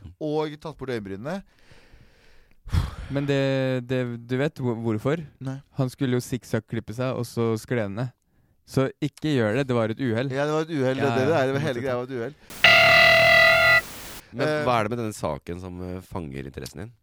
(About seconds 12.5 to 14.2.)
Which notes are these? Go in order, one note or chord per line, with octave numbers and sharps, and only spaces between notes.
E5 F5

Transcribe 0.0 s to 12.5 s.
og tatt bort øyenbrynene. Men det, det, du vet hvorfor? Nei. Han skulle jo sikksakk-klippe seg, og så skled han ned. Så ikke gjør det. Det var et uhell. Ja, det var et uhell. Ja, det, det det, hele greia var et uhell.